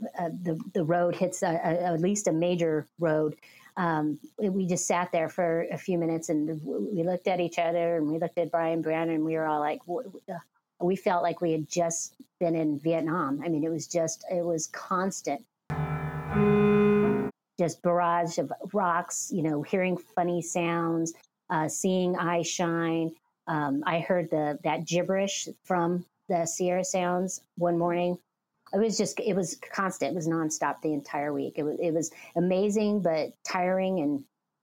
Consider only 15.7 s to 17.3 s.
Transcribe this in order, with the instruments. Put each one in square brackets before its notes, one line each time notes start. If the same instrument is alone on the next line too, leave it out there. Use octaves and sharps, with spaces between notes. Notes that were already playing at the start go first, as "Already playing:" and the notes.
Already playing: [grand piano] F1 D#2 D3
[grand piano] F1 D#2 D3 [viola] G#3
[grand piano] C3 G3 A#3 D4 F4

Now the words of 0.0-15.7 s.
uh, the the road hits a, a, at least a major road um, we just sat there for a few minutes and we looked at each other and we looked at Brian Brown and we were all like, we felt like we had just been in Vietnam. I mean, it was just, it was constant,